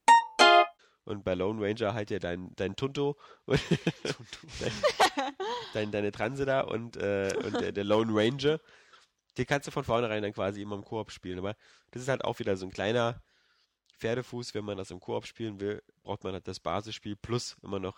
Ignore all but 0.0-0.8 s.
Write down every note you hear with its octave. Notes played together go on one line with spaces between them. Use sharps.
A#5
F4 G#4 D#5 F5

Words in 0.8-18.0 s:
und bei Lone Ranger halt ja dein, dein Tunto und dein, deine Transe da und, äh, und der, der Lone Ranger. Die kannst du von vornherein dann quasi immer im Koop spielen. Aber das ist halt auch wieder so ein kleiner Pferdefuß. Wenn man das im Koop spielen will, braucht man halt das Basisspiel plus immer noch